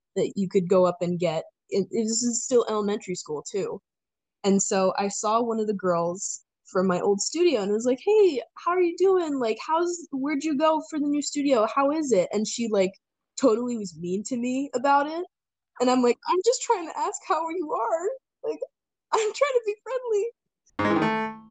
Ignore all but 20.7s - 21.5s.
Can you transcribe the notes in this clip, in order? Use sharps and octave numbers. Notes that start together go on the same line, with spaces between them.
G#2
G#3
E3
D#3
A3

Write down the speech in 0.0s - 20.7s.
that you could go up and get. It, it this is still elementary school too. And so I saw one of the girls from my old studio and was like, "Hey, how are you doing? Like, how's where'd you go for the new studio? How is it?" And she like totally was mean to me about it. And I'm like, "I'm just trying to ask how you are. Like, I'm trying to be friendly."